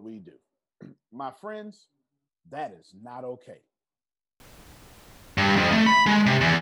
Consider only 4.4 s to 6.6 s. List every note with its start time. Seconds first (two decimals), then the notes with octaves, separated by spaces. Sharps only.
5.38 G2
5.56 F2
5.72 A3
5.86 B5
6.06 G#3
6.26 C3
6.41 E2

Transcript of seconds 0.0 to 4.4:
we do. My friends, that is not okay.